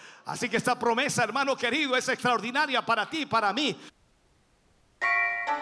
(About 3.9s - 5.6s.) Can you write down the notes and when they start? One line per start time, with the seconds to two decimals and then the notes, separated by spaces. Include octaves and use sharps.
5.02 G3 F5 C#6 A#6 B6 D7
5.47 C#4 D4 A4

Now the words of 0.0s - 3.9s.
Así que esta promesa, hermano querido, es extraordinaria para ti para mí.